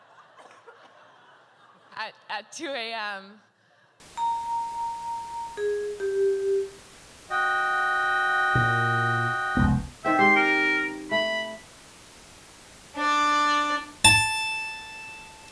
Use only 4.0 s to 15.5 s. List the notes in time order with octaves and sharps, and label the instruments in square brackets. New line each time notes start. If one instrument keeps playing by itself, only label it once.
[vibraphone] A#5
G#4
G4
[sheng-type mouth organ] F#4 D#5 G5
[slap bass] A#2
F1 C#2 B3
[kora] D#3 C4 G5 [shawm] E5
[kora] G#3 G4 [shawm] C6
[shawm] A#4
[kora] A3 [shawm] B5
[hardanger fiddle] D4 D5
[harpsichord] A5